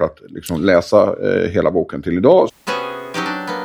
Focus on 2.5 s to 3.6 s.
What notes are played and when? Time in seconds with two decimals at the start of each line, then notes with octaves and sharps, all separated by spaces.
2.67 C3 B3 C#4 F#4 G#4
3.14 F#3 C#4 D#4 G4
3.26 D4
3.47 A#3 B3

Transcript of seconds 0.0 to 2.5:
att liksom, läsa eh, hela boken till idag.